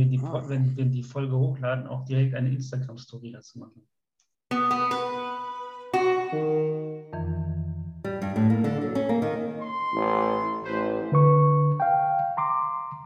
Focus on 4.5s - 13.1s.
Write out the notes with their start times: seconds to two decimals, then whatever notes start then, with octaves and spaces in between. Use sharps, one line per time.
4.51 B3
4.71 B3
4.91 B4
5.93 F#4
6.33 D#3
7.13 F2 D#3 E3
8.04 G3
8.22 G2
8.36 A2
8.50 A#3
8.64 D3
8.81 F#3
8.95 C#4
9.09 A#3
9.22 D#3
9.61 C6
9.94 A1
10.64 A1 B4 C5
11.12 D3 B4 C#6
11.80 F5 G5
12.37 A#5 C6 D6